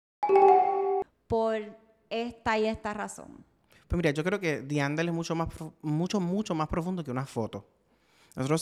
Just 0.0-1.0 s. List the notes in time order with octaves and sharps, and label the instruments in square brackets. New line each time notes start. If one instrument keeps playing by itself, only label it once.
[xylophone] G#5
G4
G5
G4
F#5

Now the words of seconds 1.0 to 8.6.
por esta y esta razón? Pues mira, yo creo que Diandel es mucho más, mucho, mucho más profundo que una foto. Nosotros